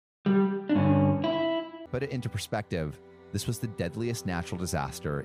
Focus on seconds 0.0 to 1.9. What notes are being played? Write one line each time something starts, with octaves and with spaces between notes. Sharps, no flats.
G3
D4
G2 D3 C#4
E4